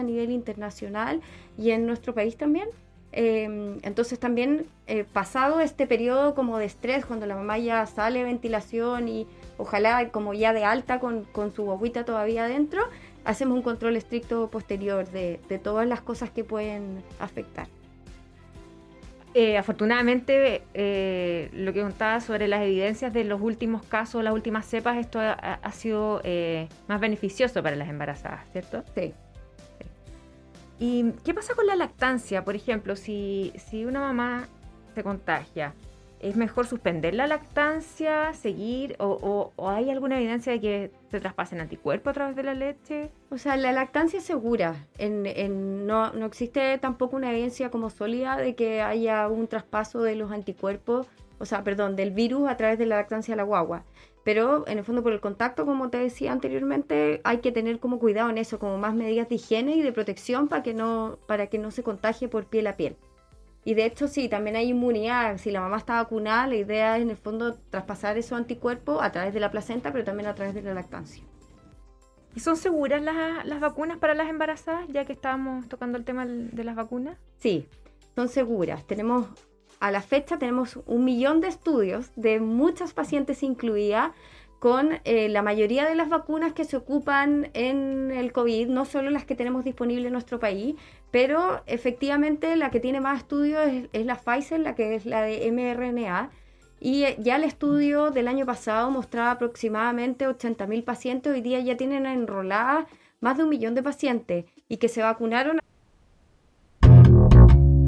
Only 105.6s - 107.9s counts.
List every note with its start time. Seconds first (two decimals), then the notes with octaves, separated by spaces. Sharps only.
106.83 F2 B2
107.05 D#1
107.31 A#1
107.49 C#2 C#3